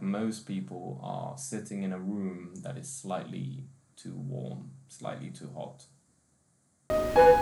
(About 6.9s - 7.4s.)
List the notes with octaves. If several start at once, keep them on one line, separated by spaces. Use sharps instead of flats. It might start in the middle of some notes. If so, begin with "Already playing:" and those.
Already playing: D#5
B4 G#5